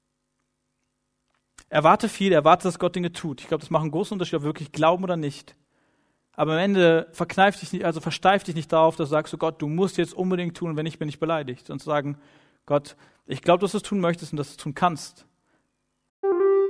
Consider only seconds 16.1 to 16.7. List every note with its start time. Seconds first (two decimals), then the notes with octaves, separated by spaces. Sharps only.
16.23 G4
16.32 F4
16.40 G4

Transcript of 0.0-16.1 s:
Erwarte viel, erwarte, dass Gott Dinge tut. Ich glaube, das macht einen großen Unterschied, ob wir wirklich glauben oder nicht. Aber am Ende verkneif dich nicht, also versteif dich nicht darauf, dass du sagst, oh Gott, du musst jetzt unbedingt tun, wenn nicht, bin ich beleidigt. Zu sagen, Gott, ich glaube, dass du es tun möchtest und dass du es tun kannst.